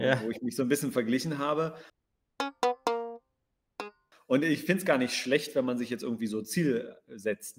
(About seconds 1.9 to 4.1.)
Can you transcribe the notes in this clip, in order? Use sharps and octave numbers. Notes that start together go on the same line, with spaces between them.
C#4
B3
A#3
G#3